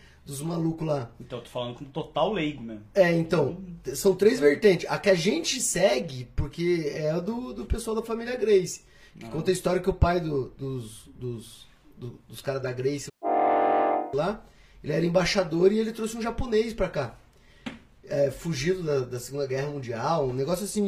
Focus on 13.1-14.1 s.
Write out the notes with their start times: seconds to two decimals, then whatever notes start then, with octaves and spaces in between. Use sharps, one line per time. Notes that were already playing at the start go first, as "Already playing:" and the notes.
13.25 D3 B3 D#4 F4 G4